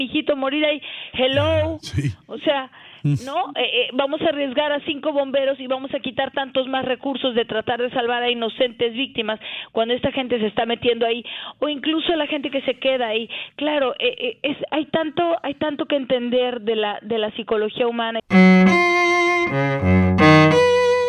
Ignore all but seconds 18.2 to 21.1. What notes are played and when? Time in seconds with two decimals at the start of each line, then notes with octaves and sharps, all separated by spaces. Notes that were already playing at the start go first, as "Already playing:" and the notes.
18.32 F#3
18.70 F4
19.50 C#3
19.83 F#2
20.19 D#3
20.54 B4